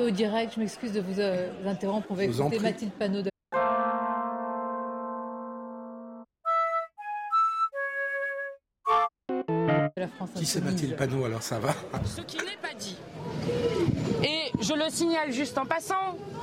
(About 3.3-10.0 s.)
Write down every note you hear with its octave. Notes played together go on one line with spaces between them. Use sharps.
A3 A#3 C5 A5
E5 E6
G#5
E6
C#5
A4 F5 C#6 D6
C4 F#4
E3 A4
D3 D#5 F5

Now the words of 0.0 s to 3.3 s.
au direct, je m'excuse de vous, euh, interrompre, on va vous écouter Mathilde Panot de